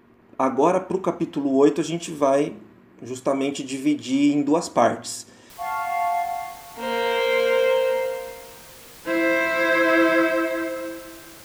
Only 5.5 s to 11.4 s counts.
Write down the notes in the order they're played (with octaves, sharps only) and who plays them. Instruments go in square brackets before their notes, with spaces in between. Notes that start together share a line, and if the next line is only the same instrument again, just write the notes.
[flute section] F5 F#5 A5 C#6
[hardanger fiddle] A#3 C5
[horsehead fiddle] E4 C5